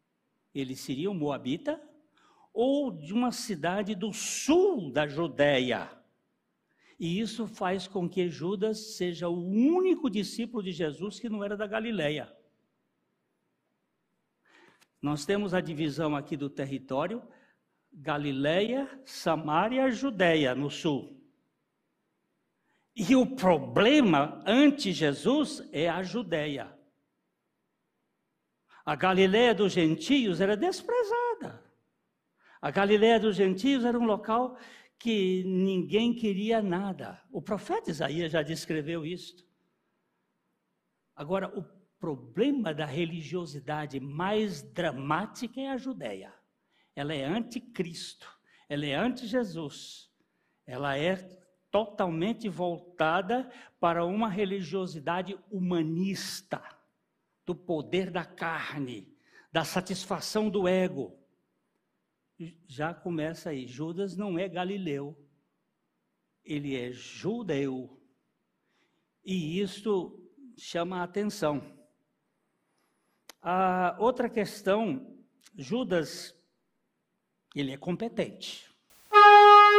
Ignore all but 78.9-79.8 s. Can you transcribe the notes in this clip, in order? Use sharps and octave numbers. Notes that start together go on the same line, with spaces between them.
G#4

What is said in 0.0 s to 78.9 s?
ele seria um moabita, ou de uma cidade do sul da Judéia. E isso faz com que Judas seja o único discípulo de Jesus que não era da Galileia. Nós temos a divisão aqui do território, Galileia, Samaria, Judéia, no sul. E o problema ante Jesus é a Judéia. A Galiléia dos gentios era desprezada. A Galiléia dos gentios era um local que ninguém queria nada. O profeta Isaías já descreveu isto. Agora, o problema da religiosidade mais dramática é a Judéia. Ela é anticristo, ela é anti-Jesus, ela é totalmente voltada para uma religiosidade humanista, do poder da carne, da satisfação do ego. Já começa aí. Judas não é Galileu, ele é judeu. E isso chama a atenção. A outra questão, Judas, ele é competente.